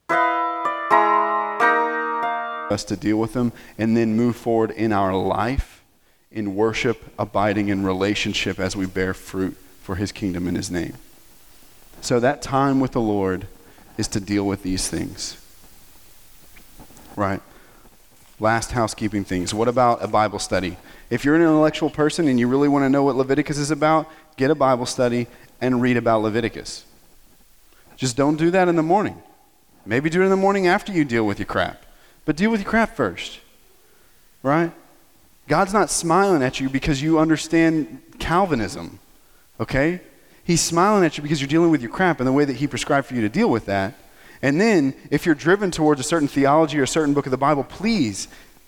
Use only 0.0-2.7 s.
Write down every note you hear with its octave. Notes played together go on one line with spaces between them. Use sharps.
E4 B4 D#5 F5
D5
G#3 E4 A#5
A#3 D#4 A#5
F5